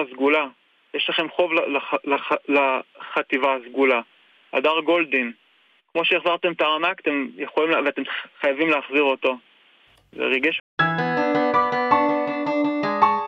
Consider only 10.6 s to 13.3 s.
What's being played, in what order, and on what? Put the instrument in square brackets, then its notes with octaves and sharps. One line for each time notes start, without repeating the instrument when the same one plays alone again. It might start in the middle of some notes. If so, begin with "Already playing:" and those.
[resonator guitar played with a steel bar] E3 [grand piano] E6 G#6
[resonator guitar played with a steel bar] B3
D4
B3
[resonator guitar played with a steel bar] B3 [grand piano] B5 D6
[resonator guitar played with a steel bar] B3
[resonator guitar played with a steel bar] D4 [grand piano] A5 C#6
[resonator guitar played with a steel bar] B3
D4
D4
D4
G#3
[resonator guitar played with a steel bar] G#4 [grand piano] A5 C#6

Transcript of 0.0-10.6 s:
הסגולה, יש לכם חוב ל- לח- לח- לחטיבה הסגולה. הדר גולדין, כמו שהחזרתם את הארנק, אתם יכולים, ואתם חייבים להחזיר אותו. זה ריגש